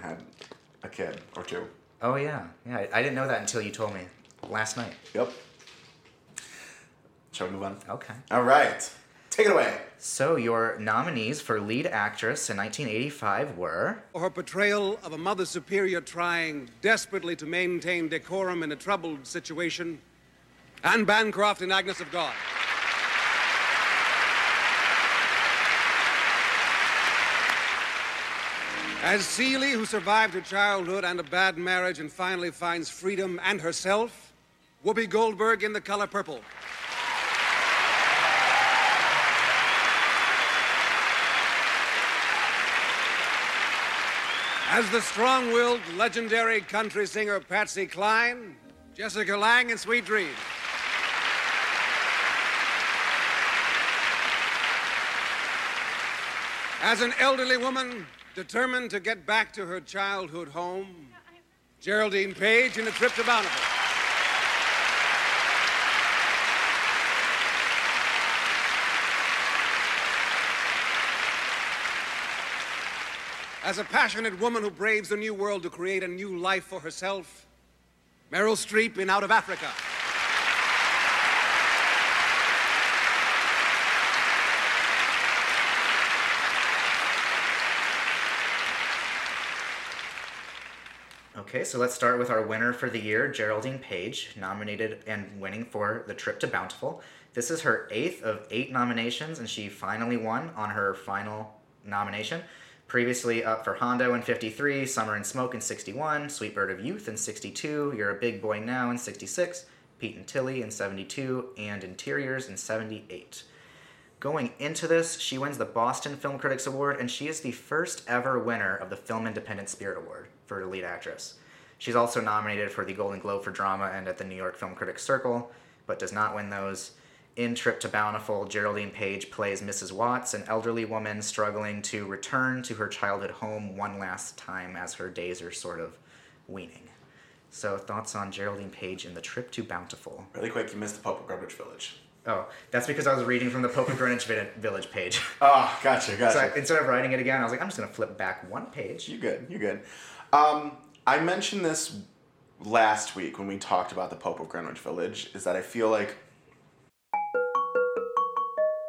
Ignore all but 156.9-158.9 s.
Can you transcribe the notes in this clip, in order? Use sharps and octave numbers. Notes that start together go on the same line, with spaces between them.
G#5
B4
C#6
B4
A#4
C#6
C#6
D#5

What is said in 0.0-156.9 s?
had a kid or two. Oh yeah, yeah. I, I didn't know that until you told me last night. Yep. Shall we move on? Okay. All right. Take it away. So your nominees for lead actress in 1985 were For her portrayal of a mother superior trying desperately to maintain decorum in a troubled situation, Anne Bancroft in Agnes of God. As Celie, who survived her childhood and a bad marriage and finally finds freedom and herself, Whoopi Goldberg in The Color Purple. As the strong willed, legendary country singer Patsy Cline, Jessica Lange in Sweet Dreams. As an elderly woman determined to get back to her childhood home, Geraldine Page in A Trip to Bountiful. As a passionate woman who braves the new world to create a new life for herself, Meryl Streep in Out of Africa. Okay, so let's start with our winner for the year, Geraldine Page, nominated and winning for The Trip to Bountiful. This is her eighth of eight nominations, and she finally won on her final nomination. Previously up for Hondo in 53, Summer and Smoke in 61, Sweet Bird of Youth in 62, You're a Big Boy Now in 66, Pete and Tillie in 72, and Interiors in 78. Going into this, she wins the Boston Film Critics Award, and she is the first ever winner of the Film Independent Spirit Award for lead actress. She's also nominated for the Golden Globe for drama and at the New York Film Critics Circle, but does not win those. In Trip to Bountiful, Geraldine Page plays Mrs. Watts, an elderly woman struggling to return to her childhood home one last time as her days are sort of weaning. So, thoughts on Geraldine Page in The Trip to Bountiful? Really quick, you missed the Pope of Greenwich Village. Oh, that's because I was reading from the Pope of Greenwich Village page. Oh, gotcha, gotcha. So I, instead of writing it again, I was like, I'm just gonna flip back one page. You good? You good? Um, I mentioned this last week when we talked about the Pope of Greenwich Village. Is that I feel like